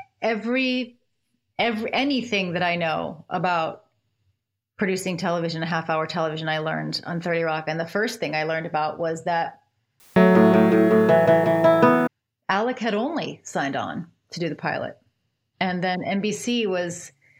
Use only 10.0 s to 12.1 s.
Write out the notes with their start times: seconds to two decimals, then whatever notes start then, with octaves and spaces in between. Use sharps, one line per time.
10.16 F#3 A3
10.35 A2
10.54 A2
10.72 A2
10.91 A2
11.09 E3
11.27 E3
11.46 E3
11.64 E4
11.82 B3